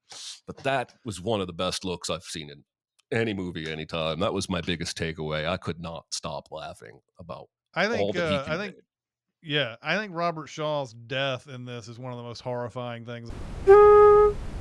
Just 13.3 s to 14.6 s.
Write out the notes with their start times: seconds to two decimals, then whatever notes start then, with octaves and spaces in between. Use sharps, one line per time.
13.67 G4
13.73 G#4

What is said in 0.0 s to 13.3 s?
not. But that was one of the best looks I've seen in any movie, anytime. That was my biggest takeaway. I could not stop laughing about I think uh, I think yeah, I think Robert Shaw's death in this is one of the most horrifying things